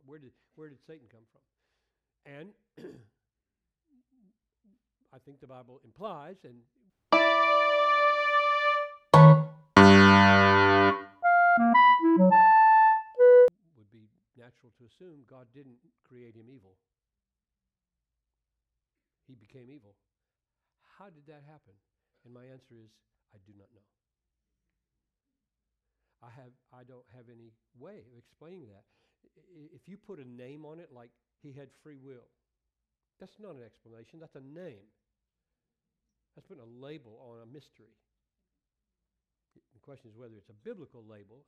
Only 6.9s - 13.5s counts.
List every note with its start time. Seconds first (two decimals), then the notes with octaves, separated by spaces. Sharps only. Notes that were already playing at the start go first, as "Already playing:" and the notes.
7.12 E4 D5
9.14 D#3 A3 B4 C#5
9.77 G2
11.24 F5
11.58 A#3
11.74 B5
12.02 E4
12.18 F#3
12.31 A5
13.19 B4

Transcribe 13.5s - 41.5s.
would be natural to assume, God didn't create him evil. He became evil. How did that happen? And my answer is, I do not know. I have I don't have any way of explaining that. If you put a name on it like he had free will, that's not an explanation, that's a name. That's putting a label on a mystery. The question is whether it's a biblical label.